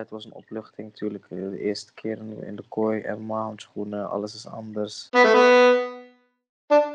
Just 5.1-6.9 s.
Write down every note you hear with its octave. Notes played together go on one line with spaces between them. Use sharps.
B3
A3
B3
D4